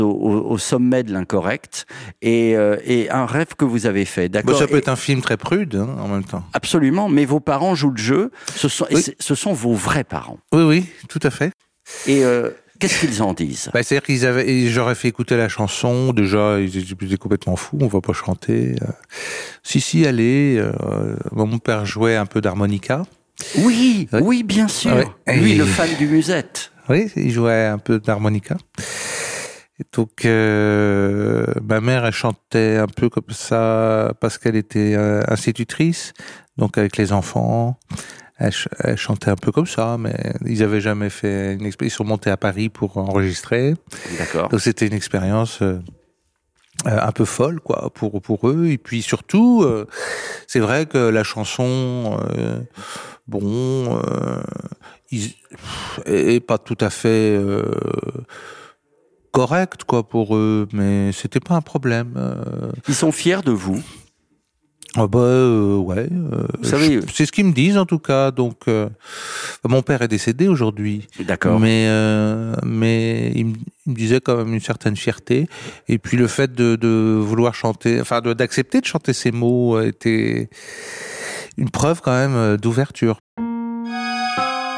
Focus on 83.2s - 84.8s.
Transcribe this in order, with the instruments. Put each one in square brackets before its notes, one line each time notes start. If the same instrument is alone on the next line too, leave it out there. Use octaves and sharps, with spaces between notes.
[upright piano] A#3
[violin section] F#5 D#6 G#6
[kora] C4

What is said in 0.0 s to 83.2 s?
au- au sommet de l'incorrect, et, euh, et un rêve que vous avez fait, Bon, d'accord ça peut Et- être un film très prude hein, en même temps. Absolument, mais vos parents jouent le jeu, ce sont, Oui. ce sont vos vrais parents. Oui, oui, tout à fait. Et euh, Qu'est-ce qu'ils en disent? Bah, C'est-à-dire qu'ils avaient, j'aurais fait écouter la chanson. Déjà, ils étaient complètement fous. On va pas chanter. Euh, si, si, allez. Euh, mon père jouait un peu d'harmonica. Oui, oui, bien sûr. Ouais. Lui, Et- le fan du musette. Oui, il jouait un peu d'harmonica. Et donc, euh, ma mère, elle chantait un peu comme ça parce qu'elle était institutrice, donc avec les enfants. Elle, ch- elle chantait un peu comme ça, mais ils avaient jamais fait une expérience. Ils sont montés à Paris pour enregistrer. D'accord. Donc c'était une expérience euh, euh, un peu folle, quoi, pour pour eux. Et puis surtout, euh, c'est vrai que la chanson, euh, bon, ils- est pas tout à fait correcte, quoi, pour eux, mais c'était pas un problème. Ils sont fiers de vous? Ah bah euh, ouais, euh, c'est ce qu'ils me disent en tout cas. Donc euh, mon père est décédé aujourd'hui. D'accord. Mais euh, mais il me, il me disait quand même une certaine fierté. Et puis le fait de, de vouloir chanter, enfin d'accepter de chanter ces mots était une preuve quand même euh, d'ouverture,